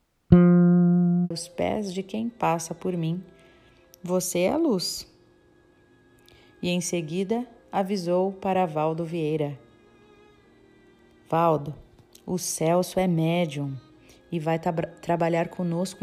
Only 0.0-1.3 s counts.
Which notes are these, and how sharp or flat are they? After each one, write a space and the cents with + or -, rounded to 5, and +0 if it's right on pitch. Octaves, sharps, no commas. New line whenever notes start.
F3 +10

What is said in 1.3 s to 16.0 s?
os pés de quem passa por mim. Você é a luz. E em seguida avisou para Valdo Vieira: Valdo, o Celso é médium e vai tra trabalhar conosco